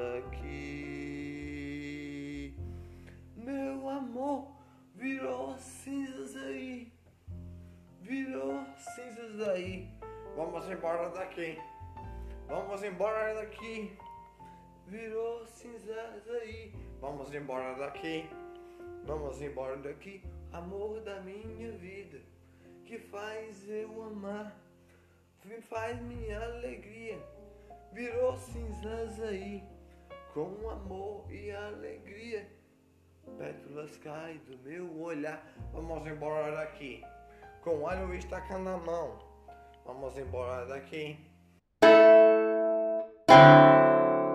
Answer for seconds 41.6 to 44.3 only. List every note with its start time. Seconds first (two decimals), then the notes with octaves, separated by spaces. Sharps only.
41.82 A3 E4 A4
43.28 D3 F#3 C4 E4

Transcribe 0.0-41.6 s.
aqui. Meu amor virou cinzas aí, virou cinzas aí. Vamos embora daqui. Vamos embora daqui. Virou cinzas aí. Vamos embora daqui. Vamos embora daqui, amor da minha vida que faz eu amar, me faz minha alegria. Virou cinzas aí, com amor e alegria. Pétalas caem do meu olhar. Vamos embora daqui, com óleo e estaca na mão. Vamos embora daqui.